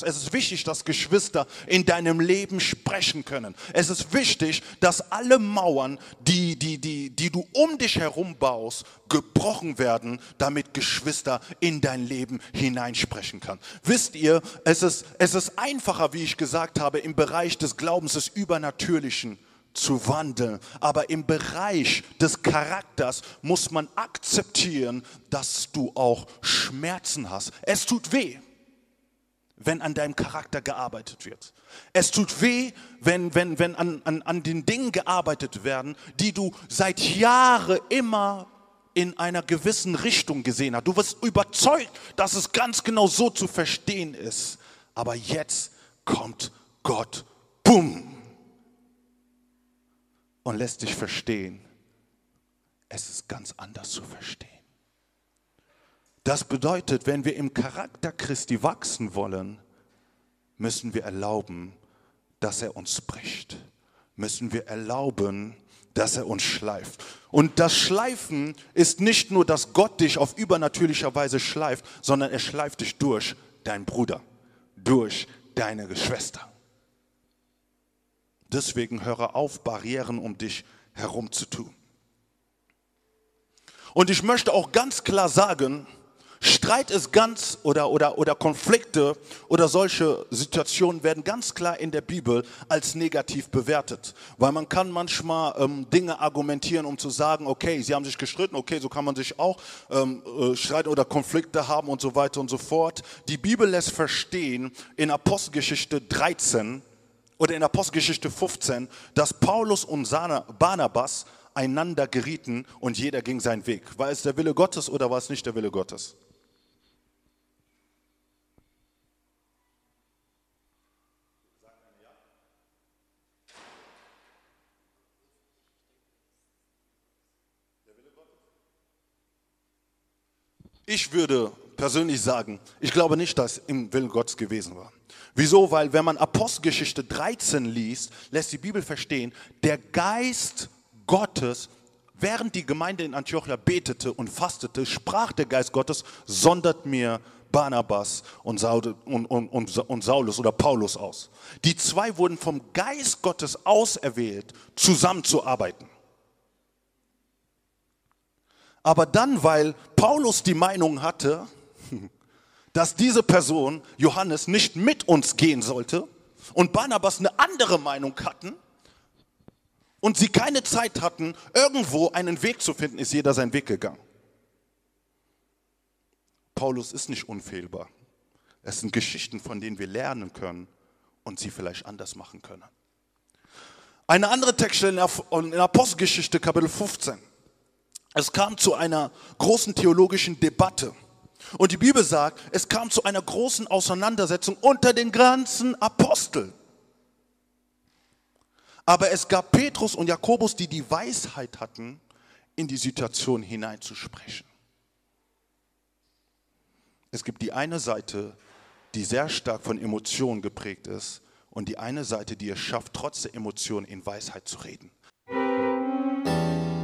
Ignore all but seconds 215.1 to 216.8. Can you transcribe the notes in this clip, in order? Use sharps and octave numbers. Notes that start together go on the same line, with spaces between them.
C4 G4 A#4 B4
C#4
E2 G3 A5